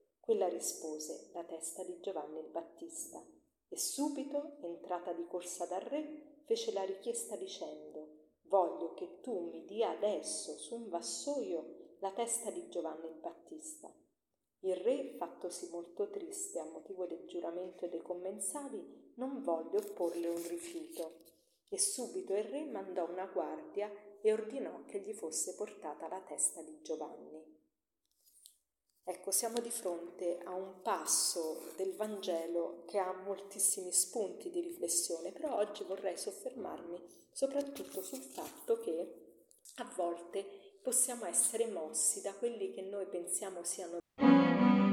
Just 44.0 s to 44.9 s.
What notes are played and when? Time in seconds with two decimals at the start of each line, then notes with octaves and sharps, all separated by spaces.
44.19 F3 G3 B3 C#4
44.54 G3 B3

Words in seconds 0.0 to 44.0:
Quella rispose, la testa di Giovanni il Battista. E subito, entrata di corsa dal re, fece la richiesta dicendo, voglio che tu mi dia adesso su un vassoio la testa di Giovanni il Battista. Il re, fattosi molto triste a motivo del giuramento dei commensali, non volle opporle un rifiuto. E subito il re mandò una guardia e ordinò che gli fosse portata la testa di Giovanni. Ecco, siamo di fronte a un passo del Vangelo che ha moltissimi spunti di riflessione, però oggi vorrei soffermarmi soprattutto sul fatto che a volte possiamo essere mossi da quelli che noi pensiamo siano